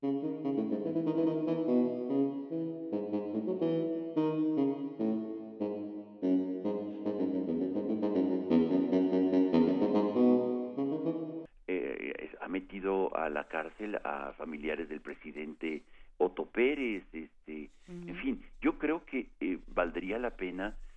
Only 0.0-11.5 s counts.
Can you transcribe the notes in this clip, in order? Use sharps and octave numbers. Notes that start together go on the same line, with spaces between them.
C#3
D#3
C#3
A2
G#2
E3
E3
D#3
E3
D#3
E3
B2
C#3
E3
G#2
G#2
A2
F#3
E3
D#3
C#3
A2
G#2
F#2
G#2
G#2
F#2
F#2
E2
F#2
G#2
A2
G#2
F#2
F#2
E2
F#2
F#2
F#2
F#2
E2
F#2
G#2
G#2
B2
C#3
D#3
E3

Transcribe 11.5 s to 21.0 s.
eh, ha metido a la cárcel a familiares del presidente Otto Pérez, este, en fin, yo creo que eh, valdría la pena